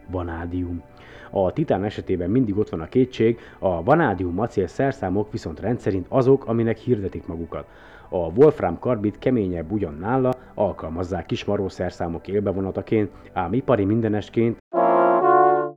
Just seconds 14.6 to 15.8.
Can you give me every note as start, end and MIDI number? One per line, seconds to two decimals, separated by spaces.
14.74 15.21 53
14.74 15.21 58
14.74 15.21 60
14.74 15.21 61
14.74 15.21 64
14.74 15.21 65
15.22 15.65 50
15.22 15.65 65
15.22 15.65 66